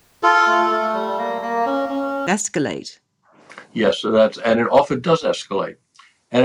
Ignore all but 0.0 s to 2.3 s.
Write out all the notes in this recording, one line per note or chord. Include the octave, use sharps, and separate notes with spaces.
F4 A4
A3
A3
G3
A#3
A#3
C#4
C#4